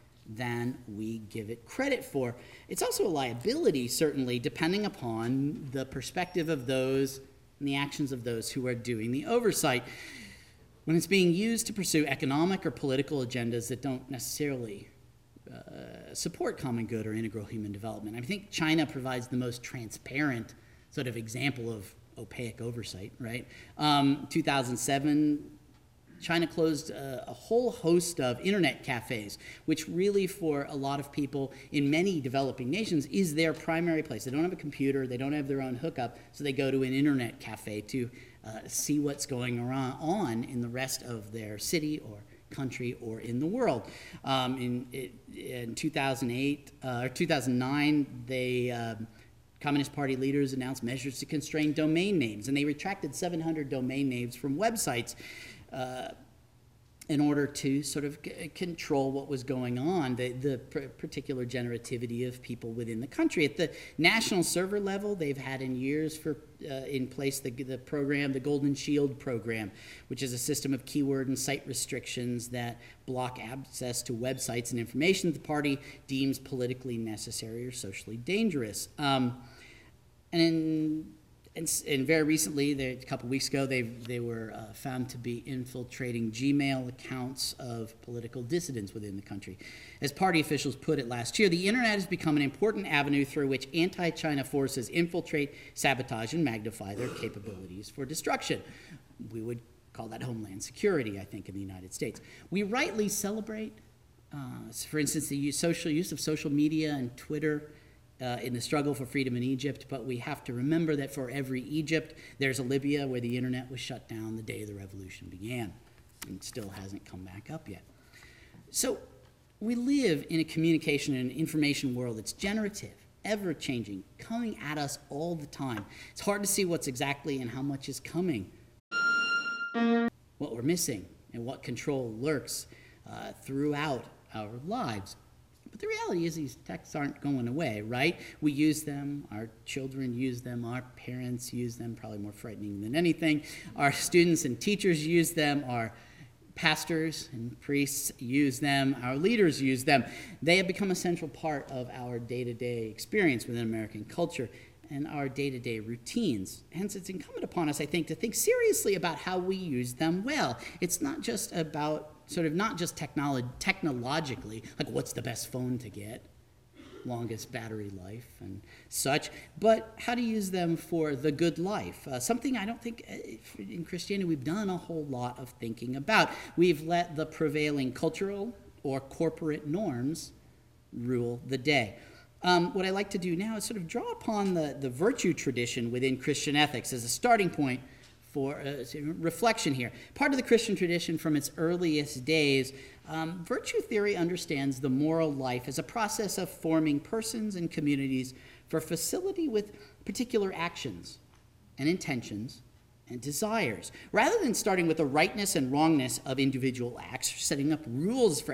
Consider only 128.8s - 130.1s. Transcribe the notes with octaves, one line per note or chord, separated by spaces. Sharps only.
F6
A#3